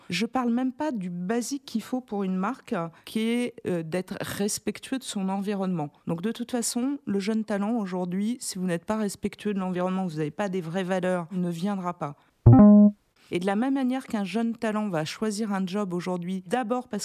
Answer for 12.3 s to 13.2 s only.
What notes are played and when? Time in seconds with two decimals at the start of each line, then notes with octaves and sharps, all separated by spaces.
12.46 A#2
12.53 C4
12.59 G#3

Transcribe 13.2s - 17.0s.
Et de la même manière qu'un jeune talent va choisir un job aujourd'hui, d'abord parce